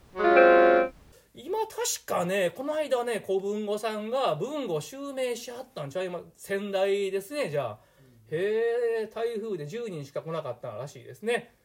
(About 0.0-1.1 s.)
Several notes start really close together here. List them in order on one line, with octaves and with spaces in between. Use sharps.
F#3 G#3 F4 C#4 C4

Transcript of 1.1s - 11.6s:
今確かね、この間ね、小文吾さんが文語襲名しはったんちゃいま、仙台ですね、じゃあ。へえ、台風で10人しか来なかったらしいですね。